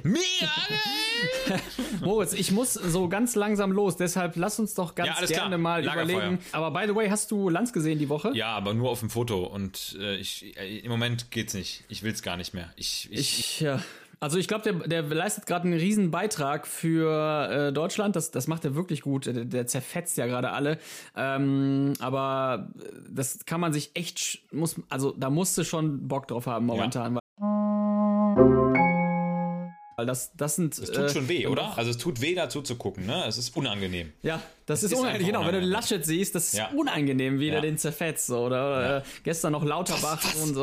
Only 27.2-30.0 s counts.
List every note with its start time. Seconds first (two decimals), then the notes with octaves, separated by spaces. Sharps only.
27.40 G#3
28.36 D2 C3 C4 G4
28.75 F3 G#5 C#7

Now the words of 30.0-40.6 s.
weil das, das sind. Es tut äh, schon weh, oder? Also es tut weh, dazu zu gucken. Ne, es ist unangenehm. Ja, das, das ist, ist unangenehm. Genau, wenn du Laschet siehst, das ist ja. unangenehm, wie ja. der den zerfetzt. So, oder äh, gestern noch Lauterbach was, was, und so.